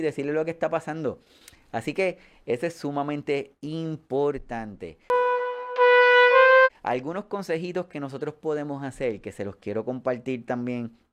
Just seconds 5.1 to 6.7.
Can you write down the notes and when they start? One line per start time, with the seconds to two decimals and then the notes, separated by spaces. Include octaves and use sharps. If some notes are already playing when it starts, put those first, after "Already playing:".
Already playing: B4
5.78 B4
6.33 C5